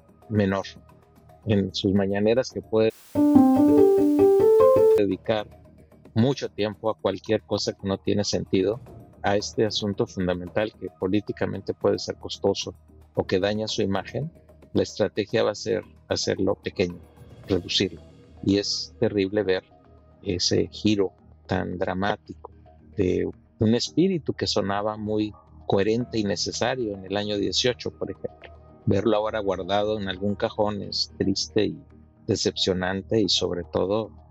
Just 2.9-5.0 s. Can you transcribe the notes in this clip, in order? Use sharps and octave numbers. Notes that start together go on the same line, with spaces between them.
D4
C4
D4
A4
G4
D4
G4
A4
C5
A4